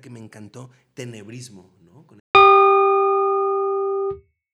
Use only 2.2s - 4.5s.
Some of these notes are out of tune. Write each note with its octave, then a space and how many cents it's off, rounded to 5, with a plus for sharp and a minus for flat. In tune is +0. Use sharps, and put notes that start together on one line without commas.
G4 +0 D#6 -30